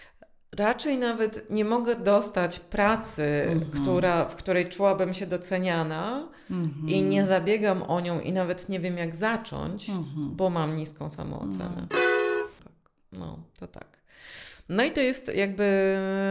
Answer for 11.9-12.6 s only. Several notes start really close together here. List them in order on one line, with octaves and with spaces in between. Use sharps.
G#4 F4 B4